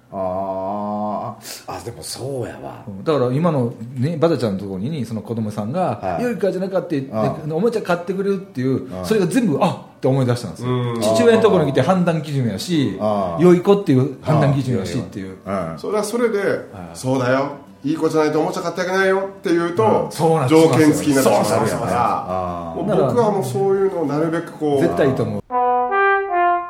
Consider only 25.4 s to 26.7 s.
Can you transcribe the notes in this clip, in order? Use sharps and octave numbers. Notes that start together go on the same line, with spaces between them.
B3
G4
F4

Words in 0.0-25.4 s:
あー。あでもそうやわ。だから今の、ね、バタちゃんのところにその子供さんが「はい。かじゃなかって、おもちゃ買ってくれる」っていうそれが全部あっって思い出したんですよ。うん。父親のところに来て判断基準やし良い子っていう判断基準やしっていう。うん。それはそれで、そうだよ。いい子じゃないとおもちゃ買ってあげないよっていうと、そうなんです。条件付きになってしまいますかそうなんですよ。ねあらもう僕はもうそういうのをなるべくこう絶対いいと思う。